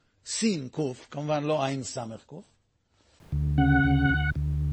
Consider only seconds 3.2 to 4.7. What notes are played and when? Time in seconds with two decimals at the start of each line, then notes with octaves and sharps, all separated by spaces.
3.32 D2
3.58 C#3 F#5
3.84 D2
4.10 D2
4.35 D2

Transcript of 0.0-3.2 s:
סין קוף, כמובן לא עין סמך קוף,